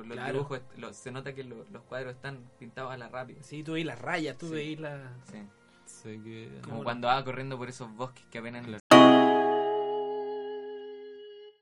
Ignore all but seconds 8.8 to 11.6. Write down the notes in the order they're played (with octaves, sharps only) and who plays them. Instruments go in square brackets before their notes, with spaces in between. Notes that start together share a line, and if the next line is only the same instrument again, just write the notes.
[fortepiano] C3 [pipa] E4 F#4 D#5 [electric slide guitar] G#4